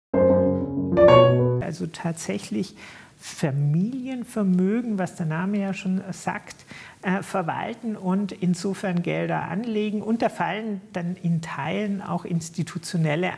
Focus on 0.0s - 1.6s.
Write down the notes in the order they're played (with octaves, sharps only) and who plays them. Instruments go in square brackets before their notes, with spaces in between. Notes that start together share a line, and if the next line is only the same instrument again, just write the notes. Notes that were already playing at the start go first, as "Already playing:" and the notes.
[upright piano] F#2 C5
F#2
C#3
C#3
F#2
F3
D5
B2 C#5
B2
B3